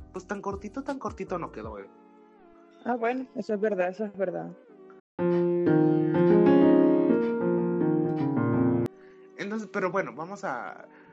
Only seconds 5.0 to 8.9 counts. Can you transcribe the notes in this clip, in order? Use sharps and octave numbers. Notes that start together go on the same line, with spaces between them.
F3
D#3
F3
G#3
C#4
D#4
A#3
F3
F3
D#3
D#3
C#3
A#2
F2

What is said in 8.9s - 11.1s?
Entonces, pero bueno, vamos a